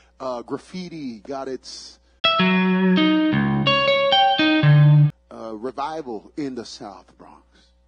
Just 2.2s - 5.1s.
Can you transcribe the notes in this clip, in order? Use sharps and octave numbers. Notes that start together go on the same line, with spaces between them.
E5
F#3
D#4
C#2
C#5
C#5
G5
D#4
D3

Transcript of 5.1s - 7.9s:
uh, revival in the South Bronx.